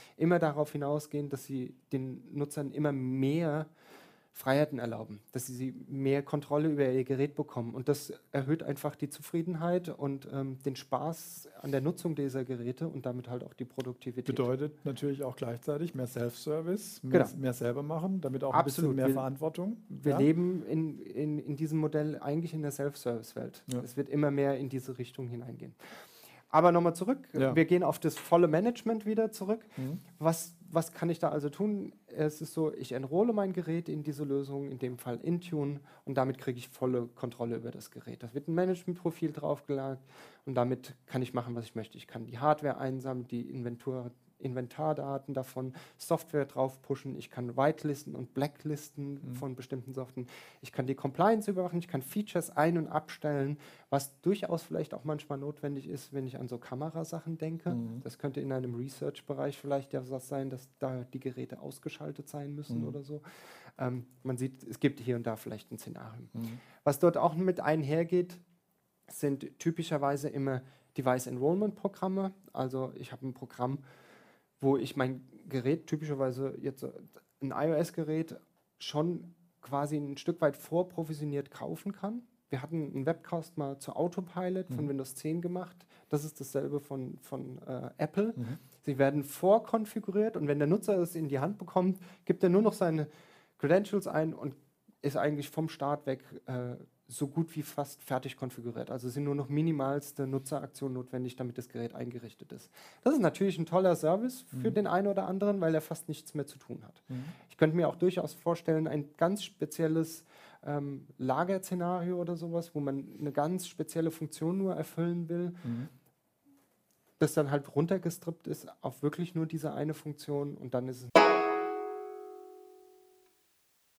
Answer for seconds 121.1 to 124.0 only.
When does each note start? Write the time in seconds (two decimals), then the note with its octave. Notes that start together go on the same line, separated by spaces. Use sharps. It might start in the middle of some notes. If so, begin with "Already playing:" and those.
121.16 E4 F#4 G#4 A#5